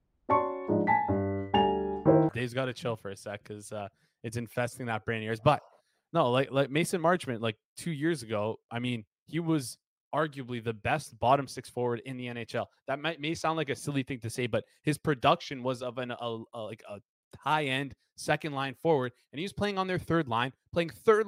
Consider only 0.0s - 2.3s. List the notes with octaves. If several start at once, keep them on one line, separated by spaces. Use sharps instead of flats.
C#4 F#4 D5 A5 C6 C#6
G#2 F3 D4
G#5 A5 B6
G2
D2 G3 G#5 A#5 A6 F7
D#3 E4 C5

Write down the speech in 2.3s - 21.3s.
Dave's got to chill for a sec because uh, it's infesting that brain of yours. But no, like like Mason Marchment, like two years ago, I mean, he was arguably the best bottom six forward in the NHL. That might may sound like a silly thing to say, but his production was of an a, a like a high end second line forward, and he was playing on their third line, playing third